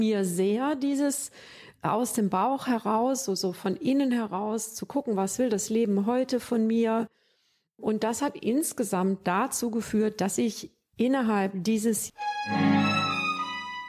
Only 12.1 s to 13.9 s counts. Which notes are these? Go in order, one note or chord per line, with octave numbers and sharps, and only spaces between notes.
G#5
G#2 D#3 F#3 C#4
E6
D#6
B5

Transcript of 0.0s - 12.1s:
mir sehr, dieses aus dem Bauch heraus, so, so von innen heraus zu gucken, was will das Leben heute von mir. Und das hat insgesamt dazu geführt, dass ich innerhalb dieses